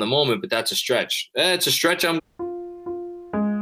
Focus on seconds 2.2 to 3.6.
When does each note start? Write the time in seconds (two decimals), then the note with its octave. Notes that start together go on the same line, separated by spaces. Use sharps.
2.39 F4
2.86 F4
3.33 G#3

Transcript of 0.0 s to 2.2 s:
the moment, but that's a stretch. That's a stretch I'm